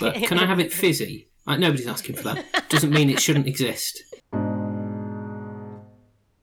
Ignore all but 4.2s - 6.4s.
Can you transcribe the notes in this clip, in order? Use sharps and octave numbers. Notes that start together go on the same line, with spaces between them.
G#2 B2 G#3 D4